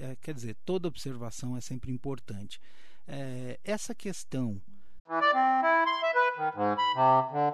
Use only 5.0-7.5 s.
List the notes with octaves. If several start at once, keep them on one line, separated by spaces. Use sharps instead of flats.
E3
D5
C4
E4
C6
E5
B4
D#3
G#2
B5
C3
D3